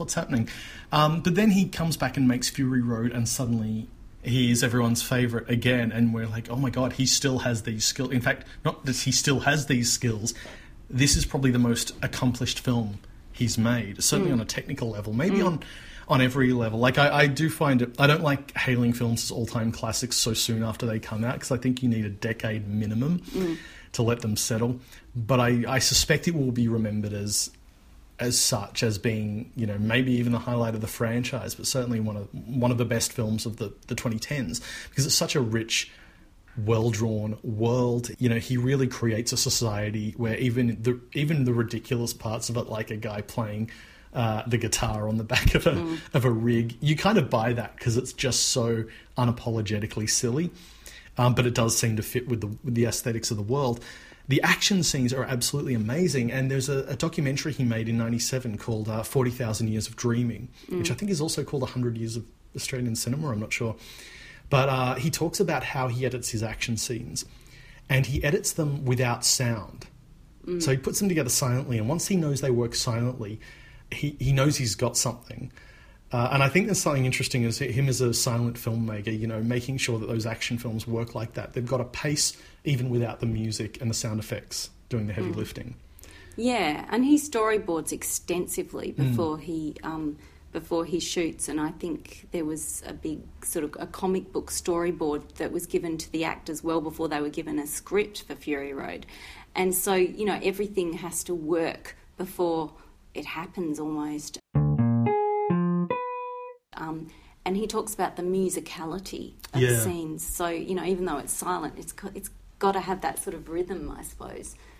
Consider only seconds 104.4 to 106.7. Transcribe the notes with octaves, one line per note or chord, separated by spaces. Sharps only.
D2
A#2
G#4
F3
B4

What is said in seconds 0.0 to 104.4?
What's happening? Um, but then he comes back and makes Fury Road, and suddenly he is everyone's favorite again, and we're like, oh my god, he still has these skills. In fact, not that he still has these skills, this is probably the most accomplished film he's made, certainly mm. on a technical level, maybe mm. on on every level. Like I, I, do find it. I don't like hailing films as all time classics so soon after they come out because I think you need a decade minimum mm. to let them settle. But I, I suspect it will be remembered as as such as being you know maybe even the highlight of the franchise, but certainly one of one of the best films of the the 2010s because it's such a rich well drawn world. You know, he really creates a society where even the even the ridiculous parts of it, like a guy playing uh, the guitar on the back of a mm. of a rig, you kind of buy that because it's just so unapologetically silly. Um, but it does seem to fit with the with the aesthetics of the world. The action scenes are absolutely amazing, and there's a, a documentary he made in '97 called uh, "Forty Thousand Years of Dreaming," mm. which I think is also called "100 Years of Australian Cinema." I'm not sure. But uh, he talks about how he edits his action scenes, and he edits them without sound. Mm. So he puts them together silently, and once he knows they work silently, he, he knows he's got something. Uh, and I think there's something interesting as him as a silent filmmaker, you know, making sure that those action films work like that. They've got a pace even without the music and the sound effects doing the heavy mm. lifting. Yeah, and he storyboards extensively before mm. he um, before he shoots, and I think there was a big sort of a comic book storyboard that was given to the actors well before they were given a script for Fury Road. And so, you know, everything has to work before it happens almost.